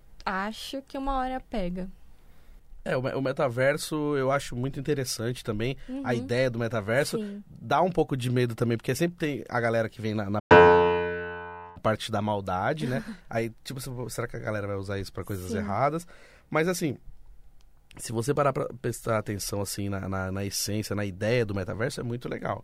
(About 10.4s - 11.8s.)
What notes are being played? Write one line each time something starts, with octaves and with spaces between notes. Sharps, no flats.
F2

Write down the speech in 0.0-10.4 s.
acho que uma hora pega. É, o, me- o metaverso eu acho muito interessante também. A Uhum. ideia do metaverso Sim. dá um pouco de medo também, porque sempre tem a galera que vem na, na